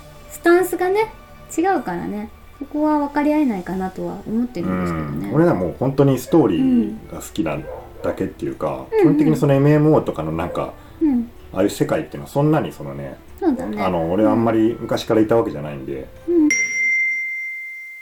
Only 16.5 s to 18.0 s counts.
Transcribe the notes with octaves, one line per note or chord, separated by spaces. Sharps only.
C7